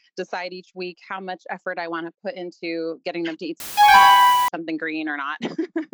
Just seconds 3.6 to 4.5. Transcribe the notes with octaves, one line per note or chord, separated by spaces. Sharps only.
G#5
C#6
G5
B5